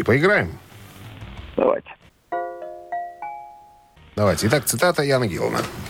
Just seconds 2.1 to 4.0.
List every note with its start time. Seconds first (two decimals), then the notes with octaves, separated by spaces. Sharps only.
2.32 F4 G#4 C5 F5
2.62 D#5
2.92 F5
3.22 G#5